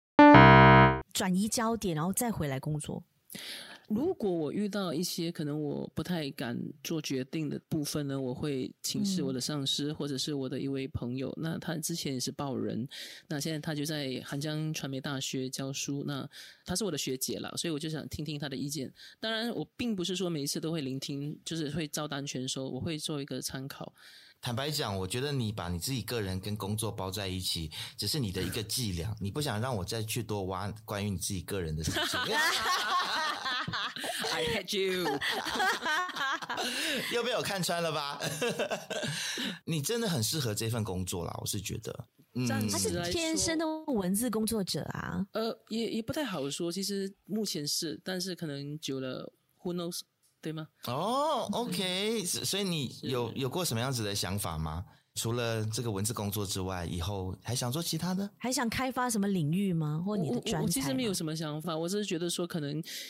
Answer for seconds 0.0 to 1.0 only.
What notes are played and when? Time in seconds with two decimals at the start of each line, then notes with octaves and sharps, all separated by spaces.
0.19 D4
0.34 C2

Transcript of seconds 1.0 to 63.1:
转移焦点，然后再回来工作？如果我遇到一些可能我不太敢做决定的部分呢，我会请示我的上司，或者是我的一位朋友。那他之前也是报人，那现在他就在韩江传媒大学教书。那他是我的学姐了，所以我就想听听他的意见。当然，我并不是说每一次都会聆听，就是会照单全收，我会做一个参考。坦白讲，我觉得你把你自己个人跟工作包在一起，只是你的一个伎俩。你不想让我再去多挖关于你自己个人的事情。I hate you，又被我看穿了吧？你真的很适合这份工作啦，我是觉得。嗯，他是天生的文字工作者啊。呃，也也不太好说。其实目前是，但是可能久了，Who knows？对吗？哦，OK，所以你有有过什么样子的想法吗？除了这个文字工作之外，以后还想做其他的？还想开发什么领域吗？或你的我其实没有什么想法，我只是觉得说，可能